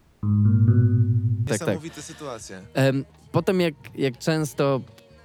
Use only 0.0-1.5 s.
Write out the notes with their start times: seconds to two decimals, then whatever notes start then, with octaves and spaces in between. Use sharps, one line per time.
0.23 G#2
0.45 A#2
0.68 B2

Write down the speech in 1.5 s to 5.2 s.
tak. Niesamowite sytuacje. Em, Potem jak, jak często,